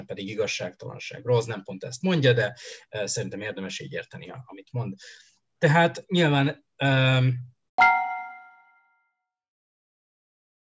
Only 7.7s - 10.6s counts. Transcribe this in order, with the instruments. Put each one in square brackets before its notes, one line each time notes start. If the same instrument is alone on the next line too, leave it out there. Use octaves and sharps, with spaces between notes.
[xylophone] F#5 G5 A#5 F6 C7